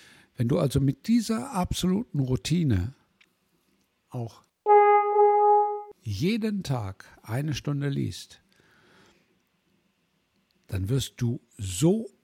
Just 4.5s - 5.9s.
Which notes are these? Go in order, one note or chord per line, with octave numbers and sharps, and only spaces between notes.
G#4
G#4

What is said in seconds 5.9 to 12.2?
jeden Tag eine Stunde liest, dann wirst du so